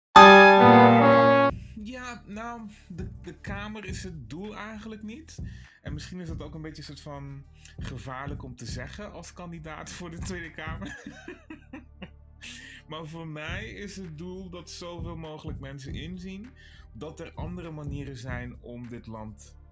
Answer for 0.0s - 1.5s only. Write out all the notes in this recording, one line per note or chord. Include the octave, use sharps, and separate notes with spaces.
G3 G#5 A5 D#6
A#2 B3
C#4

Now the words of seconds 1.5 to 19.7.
ja nou, de, de Kamer is het doel eigenlijk niet. En misschien is dat ook een beetje een soort van gevaarlijk om te zeggen als kandidaat voor de Tweede Kamer. Maar voor mij is het doel dat zoveel mogelijk mensen inzien dat er andere manieren zijn om dit land